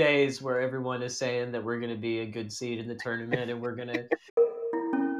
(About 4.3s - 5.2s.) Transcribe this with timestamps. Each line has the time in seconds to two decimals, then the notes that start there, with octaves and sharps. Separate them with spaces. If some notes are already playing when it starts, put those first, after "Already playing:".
4.37 A#4
4.73 E4
4.93 C#4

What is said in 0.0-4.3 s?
days where everyone is saying that we're going to be a good seed in the tournament and we're going to